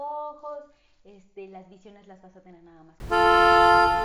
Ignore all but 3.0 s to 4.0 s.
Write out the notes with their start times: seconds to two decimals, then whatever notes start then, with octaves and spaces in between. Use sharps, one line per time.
3.11 F4 A4